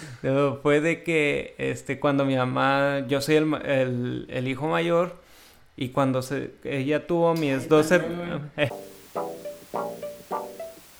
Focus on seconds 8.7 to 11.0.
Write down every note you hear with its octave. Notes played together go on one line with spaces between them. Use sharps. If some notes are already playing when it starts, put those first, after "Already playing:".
Already playing: G2 D3 A#3 C#4
E2 C#3 G3 B3 E5
D5
A#1 A#2 G3 C#4
D5
B2 G3 A#3 D4
E5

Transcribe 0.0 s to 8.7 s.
No, fue de que este cuando mi mamá, yo soy el, el, el hijo mayor y cuando se, ella tuvo mis Ay, dos también, hermanos.